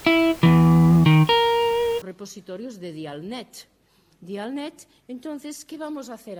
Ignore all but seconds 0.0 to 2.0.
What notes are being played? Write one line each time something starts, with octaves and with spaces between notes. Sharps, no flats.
E4
E2 E3
D#3
A#4